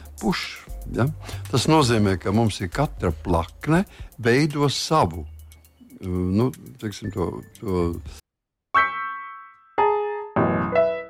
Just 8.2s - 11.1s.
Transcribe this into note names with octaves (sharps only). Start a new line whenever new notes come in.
C#6 E6 G6 B6 C#7
G#4 A5 A#5
A1 F#2 B2
B4 E5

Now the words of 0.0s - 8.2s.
pušam. Ja? Tas nozīmē, ka mums ir katra plakne veido savu nu, teiksim, to, to